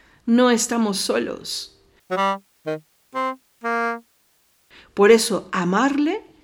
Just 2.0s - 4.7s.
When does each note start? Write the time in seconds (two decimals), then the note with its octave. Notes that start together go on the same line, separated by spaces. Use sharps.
2.11 F#3
2.17 G3
2.66 D#3
3.15 C4
3.64 A#3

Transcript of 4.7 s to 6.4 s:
Por eso, amarle